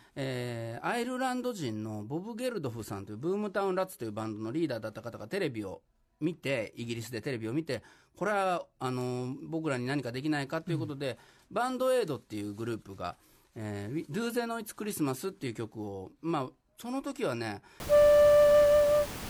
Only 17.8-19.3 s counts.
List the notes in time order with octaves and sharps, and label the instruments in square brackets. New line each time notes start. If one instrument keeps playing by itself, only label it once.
[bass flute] D5